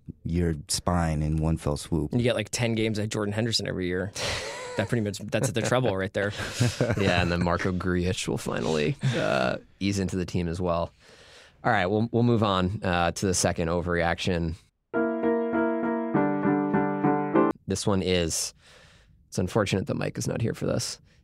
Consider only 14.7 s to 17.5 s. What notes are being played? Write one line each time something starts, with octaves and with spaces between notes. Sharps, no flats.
A#3 E4 A#4
A#3 E4 A#4
A#3 E4 A#4
A#3 E4 A#4
D3 G3 D4
D3 G3 D4
D3 G3 D4
D3 G3 D4
E3 A3 D4 G4 C5